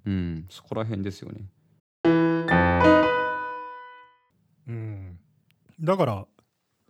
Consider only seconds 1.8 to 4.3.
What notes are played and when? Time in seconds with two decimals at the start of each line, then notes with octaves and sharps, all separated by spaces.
2.05 E3
2.48 F2 A6
2.80 D#4 B4
3.03 B4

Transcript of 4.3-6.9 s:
うん。だから、